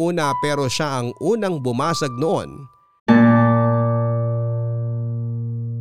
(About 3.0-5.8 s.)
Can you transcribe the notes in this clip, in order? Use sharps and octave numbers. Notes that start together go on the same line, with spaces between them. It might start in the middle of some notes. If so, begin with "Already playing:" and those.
A#2 A5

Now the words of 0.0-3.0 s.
una pero siya ang unang bumasag noon